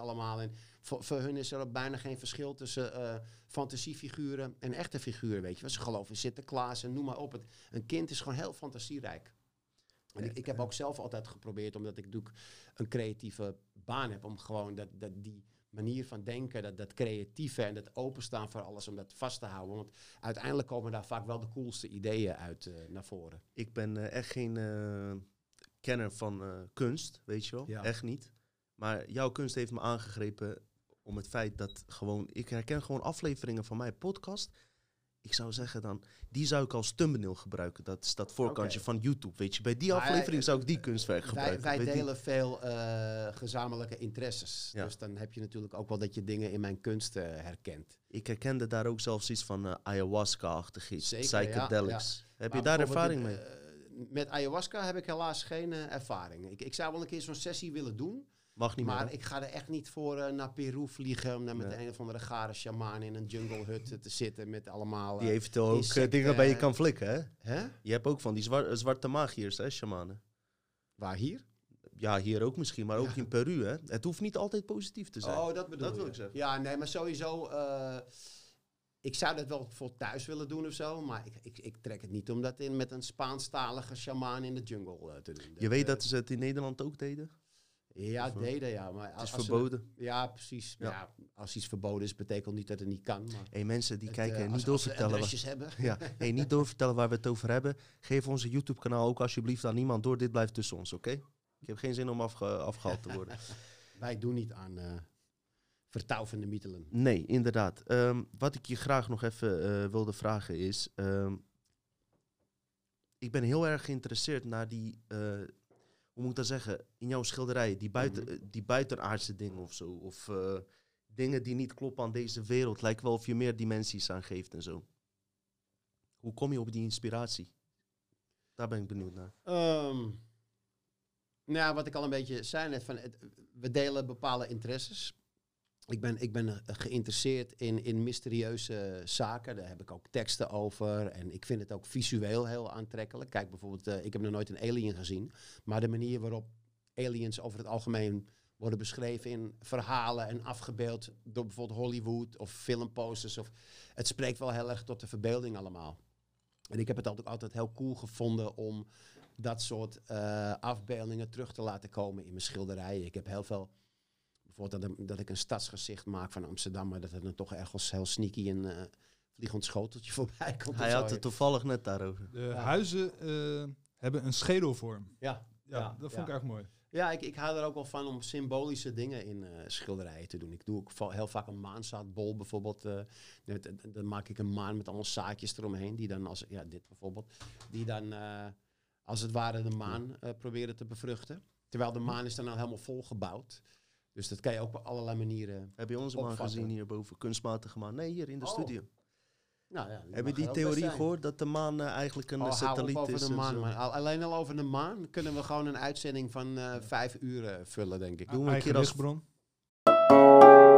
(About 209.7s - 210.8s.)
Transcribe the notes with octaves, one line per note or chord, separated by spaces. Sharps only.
E5
C#3
G4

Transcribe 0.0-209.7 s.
allemaal. En voor, voor hun is er bijna geen verschil tussen eh, fantasiefiguren en echte figuren, weet je. wel. Ze geloven in Sinterklaas en noem maar op. Het, een kind is gewoon heel fantasierijk. En ik, ik heb ook zelf altijd geprobeerd, omdat ik natuurlijk een creatieve baan heb, om gewoon dat, dat die manier van denken, dat, dat creatieve en dat openstaan voor alles, om dat vast te houden. Want uiteindelijk komen daar vaak wel de coolste ideeën uit eh, naar voren. Ik ben eh, echt geen eh, kenner van eh, kunst, weet je wel. Ja. Echt niet. Maar jouw kunst heeft me aangegrepen om het feit dat gewoon... Ik herken gewoon afleveringen van mijn podcast. Ik zou zeggen dan, die zou ik als thumbnail gebruiken. Dat is dat voorkantje van YouTube, weet je. Bij die Maar, aflevering eh, zou ik die kunstwerk Wij, gebruiken. wij Bij die- delen veel eh, gezamenlijke interesses. Ja. Dus dan heb je natuurlijk ook wel dat je dingen in mijn kunst eh, herkent. Ik herkende daar ook zelfs iets van eh, ayahuasca-achtig iets. Psychedelics. Heb je daar ervaring mee? eh, met ayahuasca heb ik helaas geen eh, ervaring. Ik, ik zou wel een keer zo'n sessie willen doen. Mag niet maar meer. ik ga er echt niet voor eh, naar Peru vliegen. Om daar met Nee. een of andere gare shamaan in een jungle hut te zitten. Met allemaal... Die eh, eventueel ook eh, insecten, dingen bij je eh, kan flikken, hè? hè? Je hebt ook van die zwar- zwarte magiërs, hè, shamanen. Waar hier? Ja, hier ook misschien, maar ook Ja. in Peru, hè? Het hoeft niet altijd positief te zijn. Oh, dat bedoel Dat wil ik zeggen. Ja, nee, maar sowieso... eh, ik zou dat wel voor thuis willen doen of zo. Maar ik, ik, ik trek het niet om dat in, met een Spaanstalige shamaan in de jungle eh, te doen. Je weet eh, dat ze het in Nederland ook deden? Ja, Of, eh, deden, ja. Maar Het is als ze- verboden. ja, precies. Ja. Ja. als iets verboden is, betekent niet dat het niet kan. Maar Hé, mensen die het, kijken eh, als- niet als doorvertellen. adresjes hebben. Ja, hey, niet doorvertellen waar we het over hebben. Geef onze YouTube-kanaal ook alsjeblieft aan niemand door. Dit blijft tussen ons, oké? Ik heb geen zin om afge- afgehaald te worden. Wij doen niet aan vertouwende middelen. Nee, inderdaad. Ehm, wat ik je graag nog even wilde vragen is... ehm, ik ben heel erg geïnteresseerd naar die... hoe moet ik dat zeggen? In jouw schilderijen, die, buiten, Mhm. eh, die buitenaardse dingen of zo. Of eh, dingen die niet kloppen aan deze wereld. Lijkt wel of je meer dimensies aan geeft en zo. Hoe kom je op die inspiratie? Daar ben ik benieuwd naar. Ehm, nou, wat ik al een beetje zei net, van het, we delen bepaalde interesses. Ik ben, ik ben eh, geïnteresseerd in, in mysterieuze zaken. Daar heb ik ook teksten over. En ik vind het ook visueel heel aantrekkelijk. Kijk bijvoorbeeld, eh, ik heb nog nooit een alien gezien. Maar de manier waarop aliens over het algemeen worden beschreven in verhalen en afgebeeld door bijvoorbeeld Hollywood of filmposters. Of, het spreekt wel heel erg tot de verbeelding allemaal. En ik heb het altijd, altijd heel cool gevonden om dat soort eh, afbeeldingen terug te laten komen in mijn schilderijen. Ik heb heel veel, bijvoorbeeld dat, dat ik een stadsgezicht maak van Amsterdam, maar dat er dan toch ergens heel sneaky een eh, vliegend schoteltje voorbij komt. Hij had het toevallig net daarover. De huizen eh, hebben een schedelvorm. Ja, Ja, Ja, dat vond ja. ik echt mooi. ja ik, ik hou er ook wel van om symbolische dingen in eh, schilderijen te doen. Ik doe ook heel vaak een maanzaadbol bijvoorbeeld. eh, dan maak ik een maan met allemaal zaadjes eromheen. Die dan als, ja, dit bijvoorbeeld. Die dan eh, als het ware de maan eh, proberen te bevruchten. Terwijl de maan is dan al helemaal volgebouwd. Dus dat kan je ook op allerlei manieren. Heb je onze Opvatten. gezien hierboven? Kunstmatige maan? Nee, hier in de Oh, studio. Nou, ja, Heb je die theorie gehoord dat de maan eh, eigenlijk een Oh, eh, satelliet over is? de maan. Maar alleen al over de maan kunnen we gewoon een uitzending van eh, vijf uur vullen, denk ik. Doen we een Eigen keer als-.